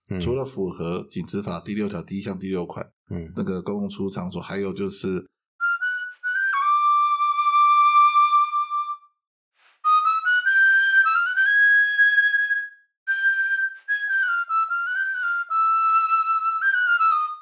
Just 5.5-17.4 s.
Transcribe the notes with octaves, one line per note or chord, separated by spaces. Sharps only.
F6
F#6
F#6
G6
C#6
D6
D#6
E6
F#6
G6
E6
F6
F#6
G6
G#6
G6
G#6
G6
F#6
F6
E6
F6
F#6
G6
F#6
F6
E6
G6
F#6
F6
E6
D#6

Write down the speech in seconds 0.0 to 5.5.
嗯。除了符合《警执法》第六条第一项第六款嗯。那个公共出入场所，还有就是